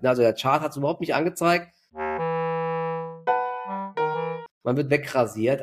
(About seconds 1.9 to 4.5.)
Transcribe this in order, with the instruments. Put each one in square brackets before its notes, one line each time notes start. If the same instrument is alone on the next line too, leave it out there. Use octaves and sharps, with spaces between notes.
[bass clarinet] D#2
E3
[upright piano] B4 F#5 A5
[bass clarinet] G3
[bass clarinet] D#3 [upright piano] A#4
[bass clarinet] E3